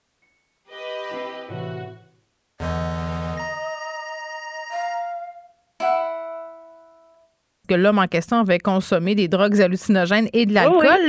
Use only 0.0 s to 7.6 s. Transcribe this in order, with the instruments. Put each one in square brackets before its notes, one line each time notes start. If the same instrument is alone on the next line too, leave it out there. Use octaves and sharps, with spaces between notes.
[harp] C#7
[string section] G4 B4 D#5
[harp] C4 E4 A5
[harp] A2 C3 E3 [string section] F#4
[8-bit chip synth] E2 D3 E3 [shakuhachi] D#5
[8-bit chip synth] A#5 A#6
[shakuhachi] F5
[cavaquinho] E4 F#5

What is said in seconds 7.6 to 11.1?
que l'homme en question avait consommé des drogues hallucinogènes et de l'alcool.